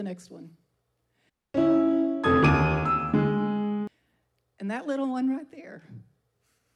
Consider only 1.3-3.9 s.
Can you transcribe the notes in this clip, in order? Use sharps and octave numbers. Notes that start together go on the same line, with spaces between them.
C#4 E4
F1 A4 D#6 G#6
D#2 D#4 D6 D#7
E6
G#3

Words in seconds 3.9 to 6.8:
And that little one right there